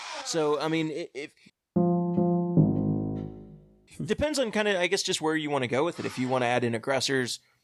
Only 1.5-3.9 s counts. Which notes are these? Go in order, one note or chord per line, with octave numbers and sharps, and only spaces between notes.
F3
F3
G#1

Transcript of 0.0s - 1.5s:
So I mean, it, it